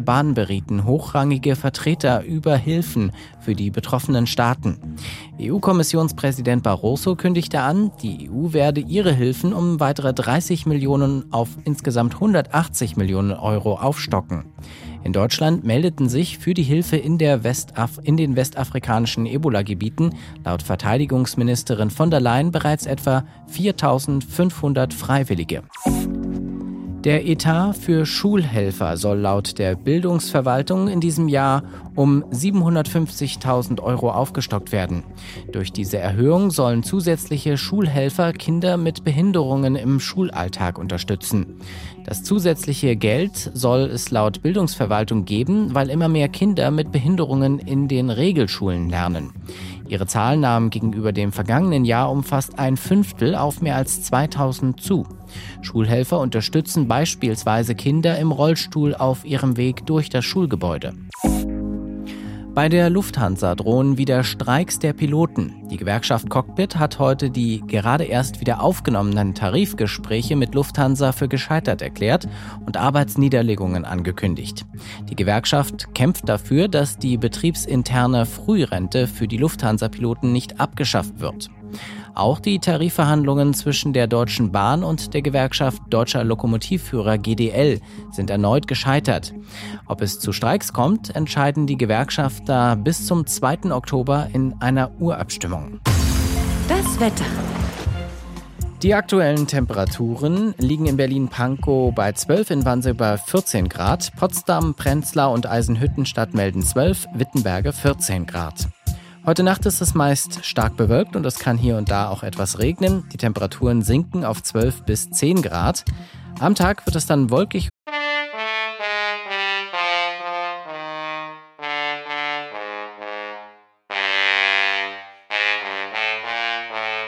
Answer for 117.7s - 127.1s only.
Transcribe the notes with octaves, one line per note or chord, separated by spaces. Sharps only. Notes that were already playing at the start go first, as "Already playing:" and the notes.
D4
A3
G#3
G3
F3
F3
D#3
D3
D3
G#2
G#2
G2
G#2
G2
A2
A#2
A2